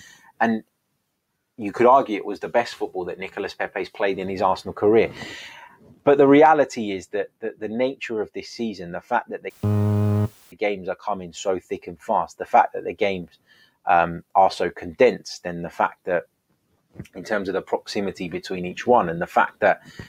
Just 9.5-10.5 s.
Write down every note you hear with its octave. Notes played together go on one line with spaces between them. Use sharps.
G#2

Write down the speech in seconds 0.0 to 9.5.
and you could argue it was the best football that Nicolas Pepe's played in his Arsenal career. But the reality is that the, the nature of this season, the fact that the